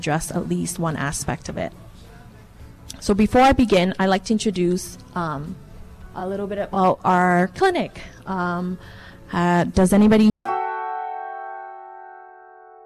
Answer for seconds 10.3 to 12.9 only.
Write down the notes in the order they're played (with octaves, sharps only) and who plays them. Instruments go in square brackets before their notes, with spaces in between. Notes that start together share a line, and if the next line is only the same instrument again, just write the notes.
[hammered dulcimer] F#4 A4 E5 G5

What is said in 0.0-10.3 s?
address at least one aspect of it. So before I begin, I'd like to introduce um, a little bit about our clinic. Um, uh, does anybody